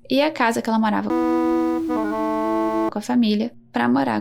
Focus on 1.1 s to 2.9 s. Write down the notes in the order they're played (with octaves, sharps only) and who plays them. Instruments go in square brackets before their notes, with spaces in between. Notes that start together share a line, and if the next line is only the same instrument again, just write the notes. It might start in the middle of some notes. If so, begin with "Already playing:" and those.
Already playing: [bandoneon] B3 [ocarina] E4
[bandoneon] B3 [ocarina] D#4
[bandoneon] A3
G#3
A3
[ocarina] D#4
E4
E4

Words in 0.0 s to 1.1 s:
e a casa que ela morava